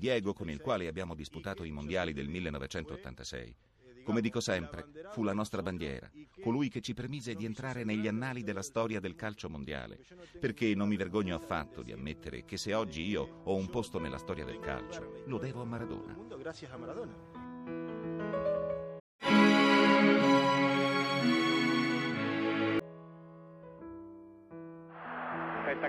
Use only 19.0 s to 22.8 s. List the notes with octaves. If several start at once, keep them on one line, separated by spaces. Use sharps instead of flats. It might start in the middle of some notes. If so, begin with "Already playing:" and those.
E3 G#3 C#4 B5
C#3 F#3 C#4 B5
C#6
C#3 E3 B3
A2 E3 A3 C#4